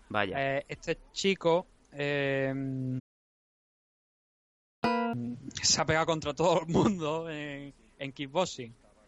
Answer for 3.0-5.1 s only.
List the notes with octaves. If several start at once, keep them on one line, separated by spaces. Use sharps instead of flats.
A#3 B4